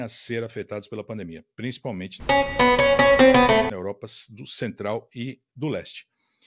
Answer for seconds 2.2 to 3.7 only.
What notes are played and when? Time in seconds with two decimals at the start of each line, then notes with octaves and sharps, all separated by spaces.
2.29 C#4
2.59 B3
2.79 C#4
2.99 C#4
3.19 C4
3.34 B3
3.49 A3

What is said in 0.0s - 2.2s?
a ser afetados pela pandemia, principalmente